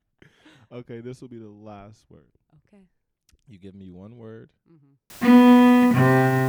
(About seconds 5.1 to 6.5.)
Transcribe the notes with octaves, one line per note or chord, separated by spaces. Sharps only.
B3
C3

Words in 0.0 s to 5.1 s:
okay, this will be the last word. Okay. You give me one word, Mm-hmm.